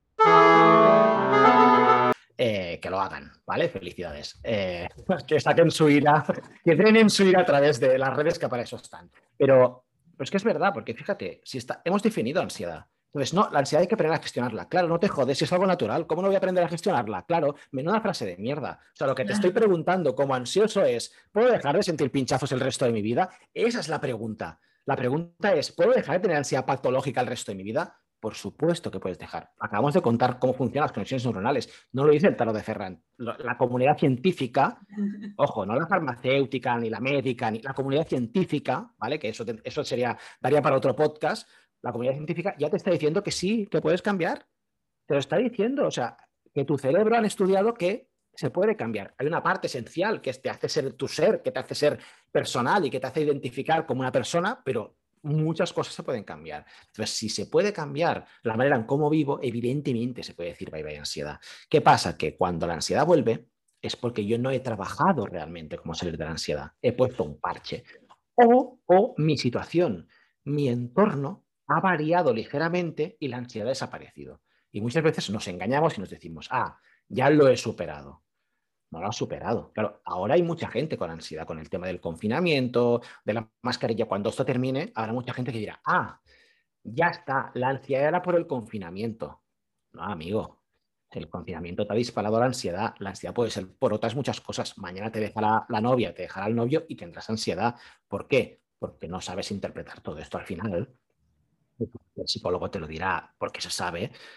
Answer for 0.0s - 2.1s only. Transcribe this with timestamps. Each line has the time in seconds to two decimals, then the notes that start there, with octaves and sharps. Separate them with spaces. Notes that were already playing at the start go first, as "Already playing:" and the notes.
0.19 A4
0.25 E3 G#4
0.54 A3
0.84 G3
1.14 C3
1.32 G#4
1.44 B3 A4
1.59 A4
1.73 B2 G#4
1.88 A4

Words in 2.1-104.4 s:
eh, que lo hagan, ¿vale? Felicidades. Eh, que saquen su ira, que drenen su ira a través de las redes que para eso están. Pero, es que es verdad, porque fíjate, si está, hemos definido ansiedad. Entonces, no, la ansiedad hay que aprender a gestionarla. Claro, no te jodes, si es algo natural, ¿cómo no voy a aprender a gestionarla? Claro, menuda frase de mierda. O sea, lo que te estoy preguntando como ansioso es, ¿puedo dejar de sentir pinchazos el resto de mi vida? Esa es la pregunta. La pregunta es, ¿puedo dejar de tener ansiedad patológica el resto de mi vida? Por supuesto que puedes dejar. Acabamos de contar cómo funcionan las conexiones neuronales. No lo dice el tarot de Ferran. La comunidad científica, ojo, no la farmacéutica, ni la médica, ni la comunidad científica, ¿vale? Que eso, eso sería, daría para otro podcast. La comunidad científica ya te está diciendo que sí, que puedes cambiar. Te lo está diciendo. O sea, que tu cerebro han estudiado que se puede cambiar. Hay una parte esencial que te hace ser tu ser, que te hace ser personal y que te hace identificar como una persona, pero muchas cosas se pueden cambiar. Entonces, si se puede cambiar la manera en cómo vivo, evidentemente se puede decir bye bye ansiedad. ¿Qué pasa? Que cuando la ansiedad vuelve es porque yo no he trabajado realmente cómo salir de la ansiedad. He puesto un parche. O, o mi situación, mi entorno ha variado ligeramente y la ansiedad ha desaparecido. Y muchas veces nos engañamos y nos decimos, ah, ya lo he superado no lo ha superado. Claro, ahora hay mucha gente con ansiedad con el tema del confinamiento, de la mascarilla. Cuando esto termine, habrá mucha gente que dirá, ah, ya está, la ansiedad era por el confinamiento. No, amigo, el confinamiento te ha disparado la ansiedad. La ansiedad puede ser por otras muchas cosas. Mañana te dejará la novia, te dejará el novio y tendrás ansiedad. ¿Por qué? Porque no sabes interpretar todo esto al final. El psicólogo te lo dirá porque se sabe.